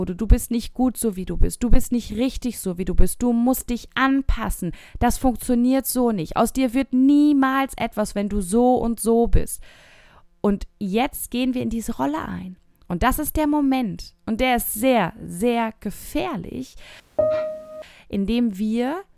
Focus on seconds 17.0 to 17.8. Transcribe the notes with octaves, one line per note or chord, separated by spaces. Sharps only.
D#5